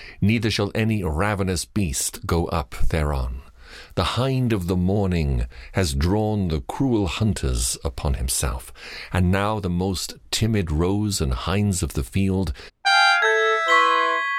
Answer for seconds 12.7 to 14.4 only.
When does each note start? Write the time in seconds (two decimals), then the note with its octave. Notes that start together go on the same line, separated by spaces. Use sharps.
12.86 F5 G5 G#5
13.22 A4 E5 G6 G#6
13.68 E4 B4 C6 C#6 B6 G7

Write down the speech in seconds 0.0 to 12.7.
neither shall any ravenous beast go up thereon. The hind of the morning has drawn the cruel hunters upon himself, and now the most timid roes and hinds of the field